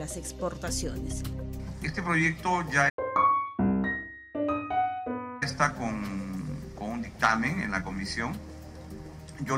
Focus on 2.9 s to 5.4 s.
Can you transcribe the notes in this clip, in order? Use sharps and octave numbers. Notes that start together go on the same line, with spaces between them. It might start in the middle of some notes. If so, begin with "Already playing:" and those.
C5
C#6
C2
A#6
D4
D#6
F#5
B3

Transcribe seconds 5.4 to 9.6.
está con, con un dictamen en la comisión. Yo